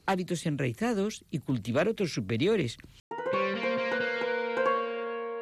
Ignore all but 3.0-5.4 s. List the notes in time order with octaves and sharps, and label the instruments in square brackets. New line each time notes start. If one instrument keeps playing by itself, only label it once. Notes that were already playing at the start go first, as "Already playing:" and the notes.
[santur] A#4
B4
C5
[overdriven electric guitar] G3 [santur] C#5
[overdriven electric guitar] A#3
[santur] C5
[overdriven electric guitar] A#3
[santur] B4
[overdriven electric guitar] A#3
[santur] B4
C5
C#5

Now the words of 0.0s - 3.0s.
hábitos enraizados y cultivar otros superiores.